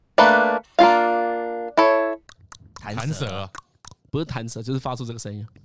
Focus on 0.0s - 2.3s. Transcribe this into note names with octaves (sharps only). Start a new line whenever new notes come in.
A3 A#3 D4 B4
A#3 D4 F4 F5
E4 A4 C#5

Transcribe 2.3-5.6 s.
弹舌。不是弹舌，就是发出这个声音